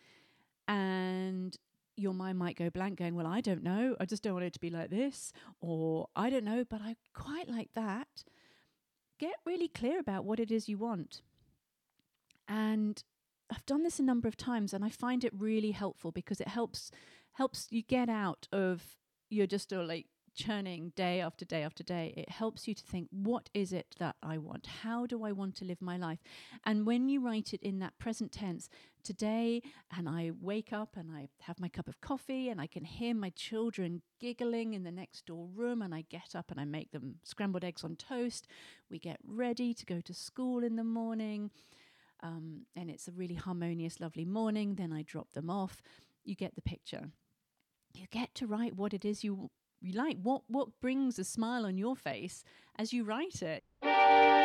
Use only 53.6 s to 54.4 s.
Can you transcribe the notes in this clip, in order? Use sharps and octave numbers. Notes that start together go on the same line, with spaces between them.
D4 G4 A#4